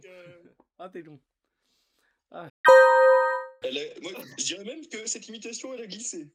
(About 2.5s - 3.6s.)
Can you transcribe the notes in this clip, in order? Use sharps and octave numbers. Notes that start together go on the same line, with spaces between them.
C5 A#5 B5 D#6 G6 A#6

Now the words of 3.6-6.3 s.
Elle a- moi, je dirais même que cette imitation, elle a glissé.